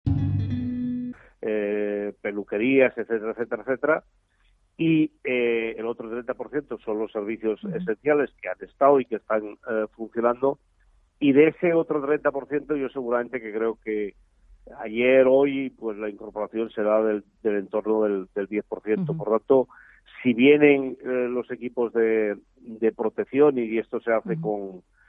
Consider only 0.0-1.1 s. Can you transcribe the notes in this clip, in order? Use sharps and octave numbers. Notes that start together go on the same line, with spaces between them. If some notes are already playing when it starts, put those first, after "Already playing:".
G2 D3 C#4
C#4
A3
B3